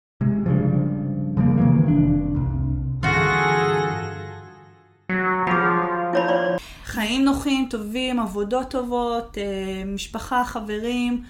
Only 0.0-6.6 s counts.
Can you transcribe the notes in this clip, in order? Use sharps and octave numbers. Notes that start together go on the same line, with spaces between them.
C3 G#3
G2 C#3 F3
C#3 F3 G3 A#3
C3 D#3 E3 A#3
F1 D4
C2
G2 D3 E3 F4 F#4 G#4 A4 A#6
F#3
F3 G#4 B5
E4 C#5 B5
D5 C6